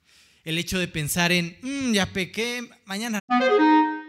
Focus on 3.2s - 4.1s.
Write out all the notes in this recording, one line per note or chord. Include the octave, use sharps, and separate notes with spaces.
B3
C5
G#4
D#4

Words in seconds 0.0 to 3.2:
El hecho de pensar en, mm, ya pequé, mañana